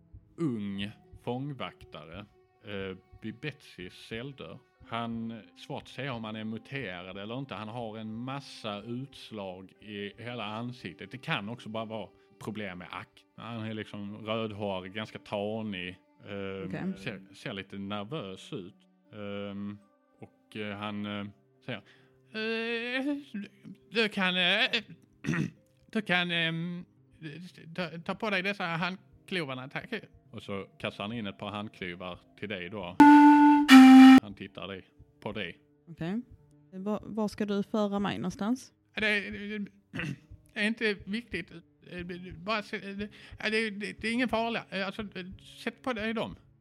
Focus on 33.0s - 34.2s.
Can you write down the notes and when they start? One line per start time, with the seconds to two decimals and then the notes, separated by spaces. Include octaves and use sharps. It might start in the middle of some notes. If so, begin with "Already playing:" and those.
Already playing: D4
33.69 C4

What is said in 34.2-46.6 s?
Han tittar dig, på dig. Okej. Okay. Va, ska du föra mig någonstans? Det är, det är inte viktigt. Bara, det, det, det är ingen fara. Alltså, sätt på dig dem